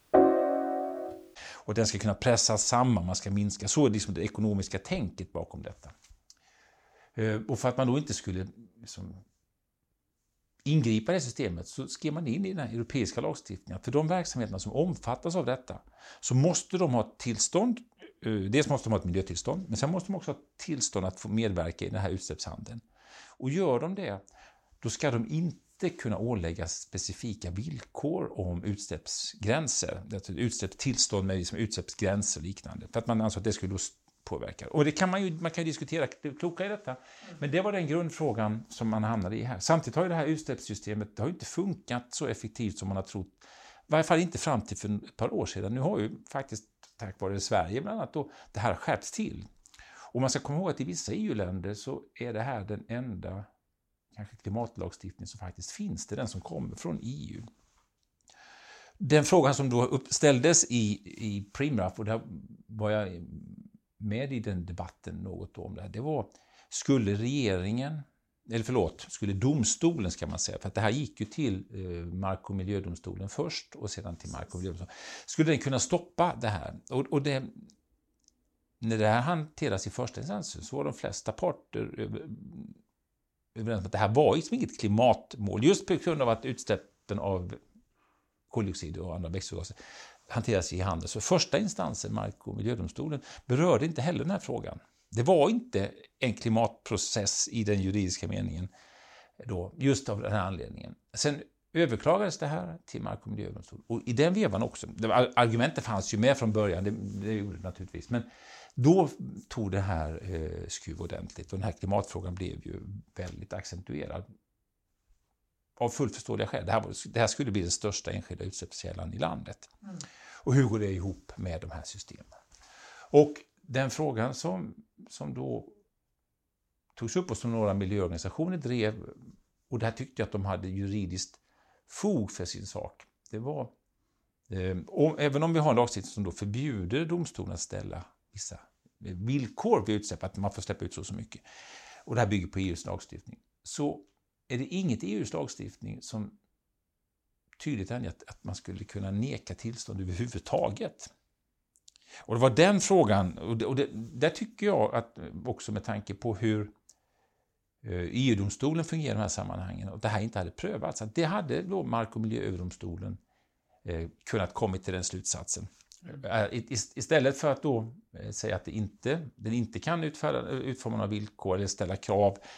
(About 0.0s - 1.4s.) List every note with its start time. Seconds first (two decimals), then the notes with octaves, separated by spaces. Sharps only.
0.14 C#4 E4 F#4 C5 D5 D#5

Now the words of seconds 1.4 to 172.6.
Och den ska kunna pressas samman, man ska minska. Så är liksom det ekonomiska tänket bakom detta. Eh, och för att man då inte skulle liksom ingripa i det systemet så skrev man in i den europeiska lagstiftningen att för de verksamheterna som omfattas av detta så måste de ha tillstånd eh, dels måste de ha ett miljötillstånd, men sen måste de också ha tillstånd att få medverka i den här utsläppshandeln. Och gör de det, då ska de inte kunna åläggas specifika villkor om utsläppsgränser. Alltså utsläppstillstånd med liksom utsläppsgränser och liknande. För att man ansåg att det skulle påverka. Och det kan man ju man kan ju diskutera det kloka i detta. Men det var den grundfrågan som man hamnade i här. Samtidigt har ju det här utsläppssystemet det har inte funkat så effektivt som man har trott. I varje fall inte fram till för ett par år sedan. Nu har ju faktiskt, tack vare Sverige bland annat, då, det här skärpts till. Och man ska komma ihåg att i vissa EU-länder så är det här den enda kanske klimatlagstiftning som faktiskt finns. Det är den som kommer från EU. Den frågan som då ställdes i, i Primraf, och där var jag med i den debatten något om det här, det var skulle regeringen, eller förlåt, skulle domstolen ska man säga, för att det här gick ju till eh, Mark och miljödomstolen först och sedan till Mark och miljödomstolen. Skulle den kunna stoppa det här? Och, och det, när det här hanteras i första instans så var de flesta parter överens om att det här var liksom inget klimatmål, just på grund av att utsläppen av koldioxid och andra växthusgaser hanteras i handel. Så första instansen, Mark och miljödomstolen, berörde inte heller den här frågan. Det var inte en klimatprocess i den juridiska meningen då, just av den här anledningen. Sen överklagades det här till Mark och miljödomstolen. Och i den vevan också, argumentet fanns ju med från början, det, det gjorde det naturligtvis, men då tog det här eh, skruv ordentligt och den här klimatfrågan blev ju väldigt accentuerad. Av fullt förståeliga skäl. Det här, var, det här skulle bli den största enskilda utsläppskällan i landet. Mm. Och hur går det ihop med de här systemen? Och den frågan som, som då togs upp och som några miljöorganisationer drev, och där tyckte jag att de hade juridiskt fog för sin sak, det var eh, och även om vi har en lagstiftning som då förbjuder domstolen att ställa vissa villkor vid utsläpp, att man får släppa ut så och så mycket, och det här bygger på EUs lagstiftning, så är det inget i EUs lagstiftning som tydligt anger att man skulle kunna neka tillstånd överhuvudtaget. Och det var den frågan, och, det, och det, där tycker jag att också med tanke på hur eh, EU-domstolen fungerar i de här sammanhangen och det här inte hade prövats, att det hade då Mark och miljööverdomstolen eh, kunnat kommit till den slutsatsen. Eh, istället för att då eh, säga att det inte, den inte kan utfärda, utforma några villkor eller ställa krav